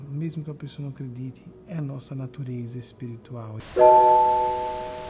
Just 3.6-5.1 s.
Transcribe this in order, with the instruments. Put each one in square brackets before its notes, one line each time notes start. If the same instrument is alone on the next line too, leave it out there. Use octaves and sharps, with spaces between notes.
[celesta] F#4 B4 D#5 A5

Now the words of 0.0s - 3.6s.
mesmo que a pessoa não acredite, é a nossa natureza espiritual